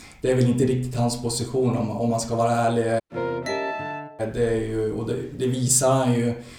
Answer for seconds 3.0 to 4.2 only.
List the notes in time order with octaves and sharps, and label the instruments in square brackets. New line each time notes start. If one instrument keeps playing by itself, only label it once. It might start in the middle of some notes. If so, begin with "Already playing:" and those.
[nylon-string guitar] E2 C3 C5 [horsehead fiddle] F4 A#4
[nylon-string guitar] C#4 G4 A#4 [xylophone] D#5 B6 [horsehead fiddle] E5 A5
[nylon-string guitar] D3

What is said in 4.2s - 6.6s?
Det, är ju, och det, det visar han ju